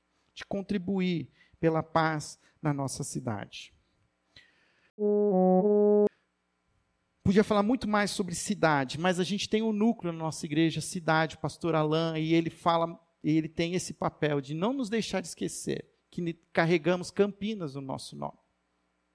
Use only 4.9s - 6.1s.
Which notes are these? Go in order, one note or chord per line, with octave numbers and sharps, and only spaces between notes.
G#3
F#3
G#3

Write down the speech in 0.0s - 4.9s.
de contribuir pela paz na nossa cidade.